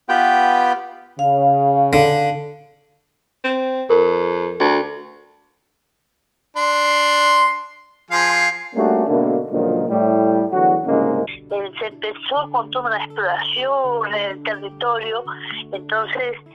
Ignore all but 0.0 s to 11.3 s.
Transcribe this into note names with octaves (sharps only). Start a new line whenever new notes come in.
B3 F4 G4 B4 G5
C#3 F5
D3
C4
F2 A#4
D2
D4 C6
F3 G#4 F5
G3 A3 A#3 C#4 D4 F#4
G#2 B2 D3 A3 A#3
C#2 A#2 D3 D#3 F3 F#3
A2 G3
E2 D3 F#3 F#4
C2 G#2 C#3 G#3 A#3